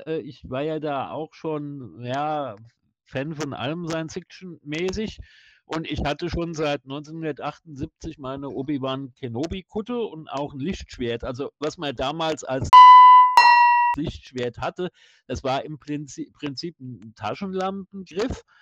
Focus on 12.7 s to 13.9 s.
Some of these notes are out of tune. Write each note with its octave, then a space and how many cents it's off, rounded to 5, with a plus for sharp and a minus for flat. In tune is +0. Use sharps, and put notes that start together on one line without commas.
B5 +20
B5 -45